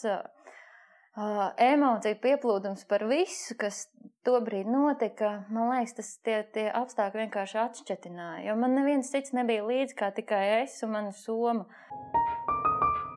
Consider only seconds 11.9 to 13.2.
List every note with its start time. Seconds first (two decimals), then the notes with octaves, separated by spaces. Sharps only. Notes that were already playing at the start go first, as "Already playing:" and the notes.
Already playing: G#5
12.14 A#5
12.48 D6
12.65 D#6
12.82 D6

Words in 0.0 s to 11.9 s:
Uh, emociju pieplūdums par visu, kas tobrīd notika, man liekas, tas tie, tie apstākļi vienkārši atšķetināja. Jo man neviens cits nebija līdzi kā tikai es un mana soma.